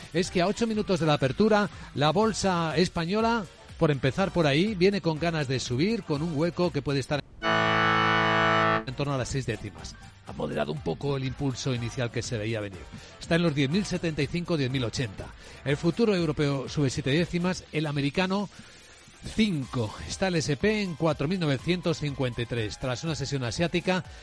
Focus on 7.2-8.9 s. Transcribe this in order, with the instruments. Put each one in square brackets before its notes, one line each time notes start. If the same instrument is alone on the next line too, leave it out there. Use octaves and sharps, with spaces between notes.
[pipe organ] A2 E3 F#5